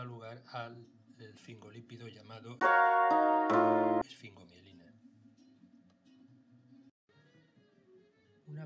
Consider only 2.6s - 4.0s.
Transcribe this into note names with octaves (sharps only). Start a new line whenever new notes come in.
F#4 A#4 C#5 F5
D#4
A2 F4